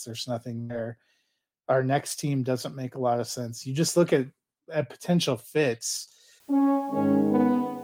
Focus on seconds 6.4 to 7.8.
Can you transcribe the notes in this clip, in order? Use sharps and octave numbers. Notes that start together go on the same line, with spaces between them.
C#4
G#2 D#3 G#3 C#4
B3